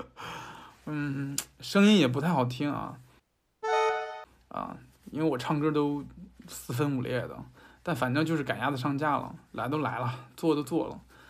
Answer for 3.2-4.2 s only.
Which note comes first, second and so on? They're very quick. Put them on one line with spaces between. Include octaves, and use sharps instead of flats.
A4 F#5 D#5